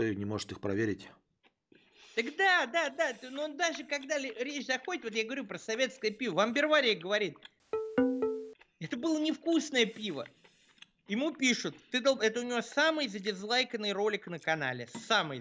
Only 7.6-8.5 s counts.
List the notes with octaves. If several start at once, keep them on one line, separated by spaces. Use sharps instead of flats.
A4
C4 B4
A4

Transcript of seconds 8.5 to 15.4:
это было невкусное пиво. Ему пишут, ты дол... это у него самый задизлайканный ролик на канале, самый